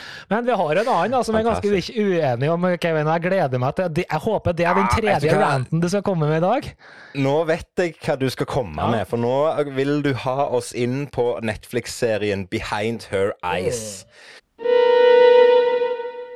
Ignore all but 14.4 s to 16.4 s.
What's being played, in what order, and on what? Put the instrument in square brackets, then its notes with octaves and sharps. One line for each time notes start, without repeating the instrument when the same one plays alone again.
[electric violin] A#4 B4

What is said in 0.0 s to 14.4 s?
Men vi har en annen som er ganske uenig om Kevin, jeg gleder meg til jeg håper det er den tredje ja, ranten du skal komme med i dag. Nå vet jeg hva du skal komme ja. med, for nå vil du ha oss inn på Netflix-serien Behind Her Eyes.